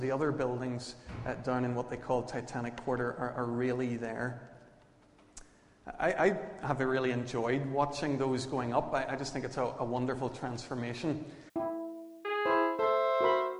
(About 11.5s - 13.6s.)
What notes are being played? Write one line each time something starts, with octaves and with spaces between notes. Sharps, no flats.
E4
G#4
E4 C5
A4 C5 E5
F#4 A#4 B5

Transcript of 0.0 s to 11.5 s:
the other buildings uh, down in what they call Titanic Quarter are, are really there. I, I, have really enjoyed watching those going up. I, I just think it's a, a, wonderful transformation